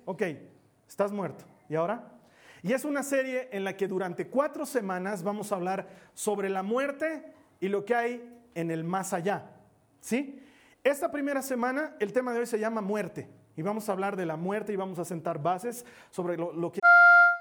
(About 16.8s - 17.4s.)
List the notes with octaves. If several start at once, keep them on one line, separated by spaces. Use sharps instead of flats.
F5